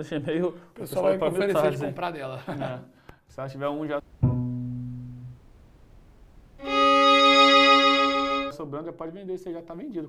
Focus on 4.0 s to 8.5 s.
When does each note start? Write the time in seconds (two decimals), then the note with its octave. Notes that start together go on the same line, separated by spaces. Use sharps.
4.23 B2 B3
6.64 C#4 G#4